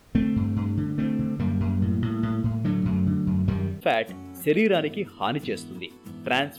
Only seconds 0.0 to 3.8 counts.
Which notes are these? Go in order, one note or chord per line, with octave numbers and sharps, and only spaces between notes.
D3 A3 C4
G2
G2
D3
D3 A3 C4
D3
F#2 G3 A#3
F#2
A2
A2
A2
A2
D3 F#3 A3
F#2
D3
F#2
F#2 D#3 G3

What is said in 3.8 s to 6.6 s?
ఫ్యాట్ శరీరానికి హాని చేస్తుంది. ట్రాన్స్